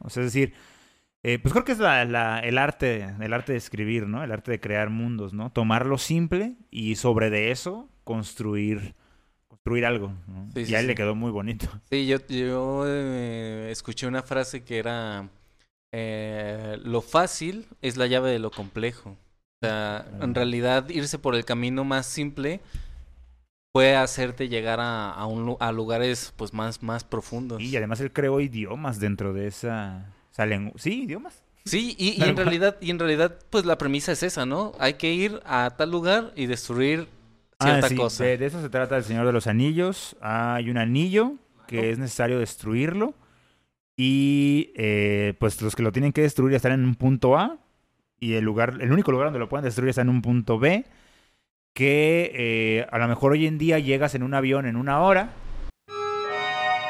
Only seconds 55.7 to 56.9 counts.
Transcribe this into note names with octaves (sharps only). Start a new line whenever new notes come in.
G#4 D6 E6
D#5 F#5 A#5 C6 D#6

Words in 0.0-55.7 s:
O sea, es decir, eh, pues creo que es la, la- el arte, el arte de escribir, ¿no? El arte de crear mundos, ¿no? Tomar lo simple y sobre de eso construir, construir algo, ¿no? Sí, y sí, a él sí. le quedó muy bonito. Sí, yo, yo eh, escuché una frase que era, eh, lo fácil es la llave de lo complejo. O sea, en realidad irse por el camino más simple puede hacerte llegar a, a, un, a lugares pues más, más profundos. Y además él creó idiomas dentro de esa, lengua. Sí, idiomas. Sí, y, en realidad, y en realidad, pues la premisa es esa, ¿no? Hay que ir a tal lugar y destruir cierta Ah, sí, cosa. De, de eso se trata el Señor de los Anillos. Hay un anillo que es necesario destruirlo. Y eh, pues los que lo tienen que destruir están en un punto A. Y el lugar, el único lugar donde lo pueden destruir está en un punto B. Que eh, a lo mejor hoy en día llegas en un avión en una hora.